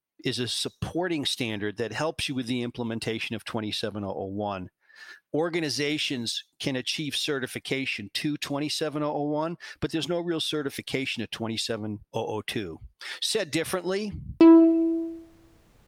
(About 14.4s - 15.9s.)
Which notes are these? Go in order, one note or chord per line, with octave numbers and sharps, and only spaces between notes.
E4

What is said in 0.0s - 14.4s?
is a supporting standard that helps you with the implementation of 27001. Organizations can achieve certification to 27001, but there's no real certification at 27002. Said differently,